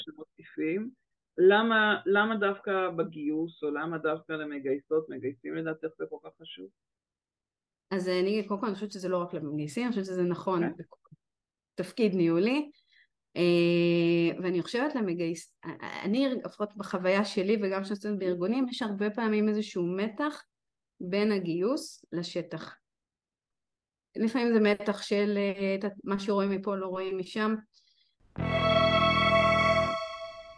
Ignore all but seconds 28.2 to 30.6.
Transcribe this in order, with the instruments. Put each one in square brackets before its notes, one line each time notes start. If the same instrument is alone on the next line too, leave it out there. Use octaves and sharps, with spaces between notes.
[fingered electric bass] E1 [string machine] E5 C#6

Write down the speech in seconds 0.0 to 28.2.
שמוסיפים. למה, למה דווקא בגיוס, או למה דווקא למגייסות, מגייסים לדעתך זה כל כך חשוב? אז אני, קודם כל אני חושבת שזה לא רק למגייסים, אני חושבת שזה נכון, okay. כן. תפקיד ניהולי. אה, ואני חושבת למגייס, אני לפחות בחוויה שלי וגם כשאני בארגונים, יש הרבה פעמים איזשהו מתח בין הגיוס לשטח. לפעמים זה מתח של אה, מה שרואים מפה לא רואים משם, אה,